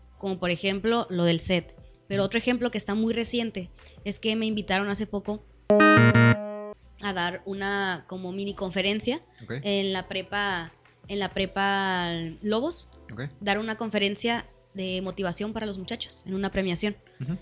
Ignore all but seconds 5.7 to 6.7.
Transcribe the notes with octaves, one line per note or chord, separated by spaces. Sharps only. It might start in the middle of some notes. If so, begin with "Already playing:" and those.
Already playing: G#3
D#4
A#2
A#2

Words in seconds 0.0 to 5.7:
Como por ejemplo lo del set. Pero otro ejemplo que está muy reciente es que me invitaron hace poco